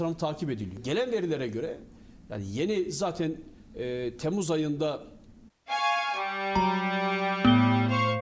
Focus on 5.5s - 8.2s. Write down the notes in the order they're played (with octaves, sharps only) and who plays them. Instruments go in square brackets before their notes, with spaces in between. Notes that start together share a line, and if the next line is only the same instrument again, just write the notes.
[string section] F5 G#5 C#6
G3
[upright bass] F#3 [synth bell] A#5
[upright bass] A2 [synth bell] B3 G7
[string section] C5 F5 C#6